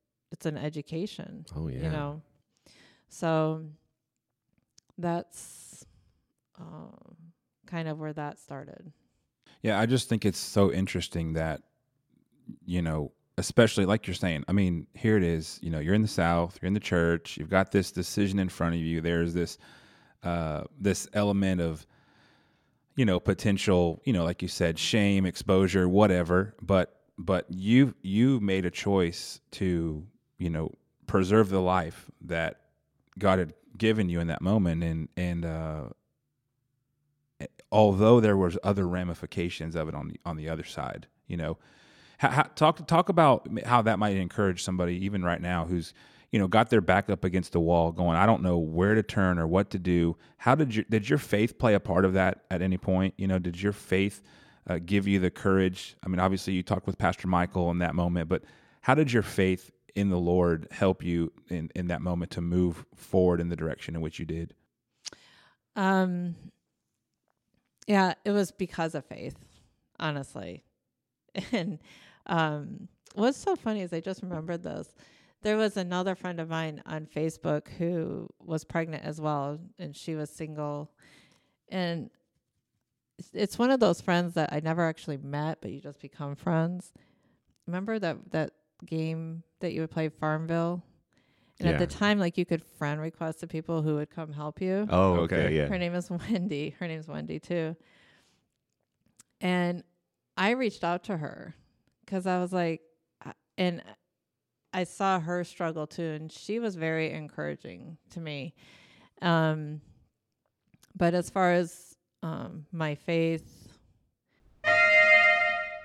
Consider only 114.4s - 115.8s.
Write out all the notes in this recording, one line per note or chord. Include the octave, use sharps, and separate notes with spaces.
D#5 F5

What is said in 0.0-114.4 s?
it's an education Oh yeah. you know so that's um, kind of where that started Yeah, I just think it's so interesting that, you know, especially like you're saying, I mean, here it is, you know, you're in the South, you're in the church, you've got this decision in front of you. There's this, uh, this element of, you know, potential, you know, like you said, shame, exposure, whatever. But, but you, you made a choice to, you know, preserve the life that God had given you in that moment. And, and, uh, although there was other ramifications of it on the on the other side, you know, how, talk talk about how that might encourage somebody even right now who's you know got their back up against the wall, going, I don't know where to turn or what to do. How did you did your faith play a part of that at any point? You know, did your faith uh, give you the courage? I mean, obviously you talked with Pastor Michael in that moment, but how did your faith in the Lord help you in in that moment to move forward in the direction in which you did? um yeah it was because of faith honestly. And um what's so funny is i just remembered this. There was another friend of mine on facebook who was pregnant as well and she was single. And it's- one of those friends that i never actually met but you just become friends. Remember that that game that you would play Farmville. And at the time, like you could friend request the people who would come help you. Oh, okay, Okay. yeah. Her name is Wendy. Her name's Wendy too. And I reached out to her because I was like, and I saw her struggle too, and she was very encouraging to me. Um, but as far as um, my faith,